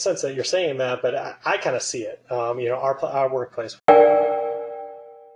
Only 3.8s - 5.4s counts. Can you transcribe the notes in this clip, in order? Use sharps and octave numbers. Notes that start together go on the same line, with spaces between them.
A#4 D5 G5 G#5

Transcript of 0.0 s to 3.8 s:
sense that you're saying that, but I, I kind of see it. Um, you know, our our workplace